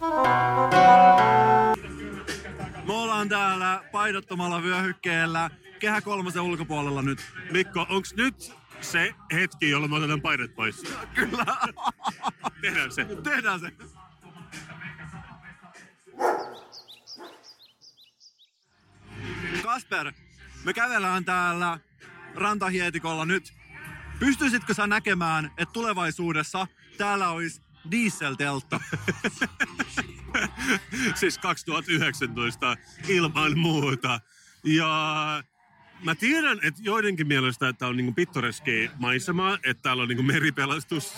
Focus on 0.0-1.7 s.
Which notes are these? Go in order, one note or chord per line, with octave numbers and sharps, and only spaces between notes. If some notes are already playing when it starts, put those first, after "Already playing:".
E4
D#4
C4
B2 B3
C4
F#3 C4 F#4
B3
B2 A3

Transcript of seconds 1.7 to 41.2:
me ollaan täällä paidottomalla vyöhykkeellä Kehä kolmosen ulkopuolella nyt. Mikko, onks nyt se hetki, jolloin me otetaan paidat pois? Kyllä. Tehdään se. Tehdään se. Kasper, me kävellään täällä rantahietikolla nyt. Pystyisitkö sä näkemään, että tulevaisuudessa täällä olisi dieselteltta? siis 2019 ilman muuta. Ja mä tiedän, että joidenkin mielestä että on niinku pittoreski maisema, että täällä on niinku meripelastus